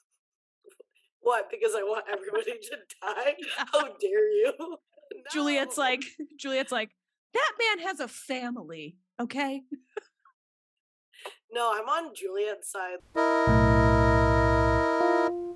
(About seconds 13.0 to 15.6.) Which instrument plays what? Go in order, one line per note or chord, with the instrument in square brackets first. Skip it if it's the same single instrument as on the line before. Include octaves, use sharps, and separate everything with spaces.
[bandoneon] E4 A#4 D#5
[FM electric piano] B1 A2
F4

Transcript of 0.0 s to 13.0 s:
What? Because I want everybody to die? How dare you? Juliet's like, Juliet's like, that man has a family. Okay. no, I'm on Juliet's side.